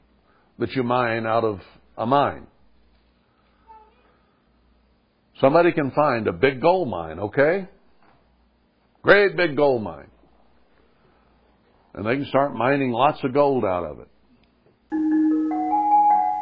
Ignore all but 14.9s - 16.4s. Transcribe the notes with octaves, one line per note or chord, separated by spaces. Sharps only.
D#4
D#4
A#4
F#5
G#5
G#5
F#5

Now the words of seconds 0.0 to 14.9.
that you mine out of a mine. Somebody can find a big gold mine, okay? Great big gold mine. And they can start mining lots of gold out of it.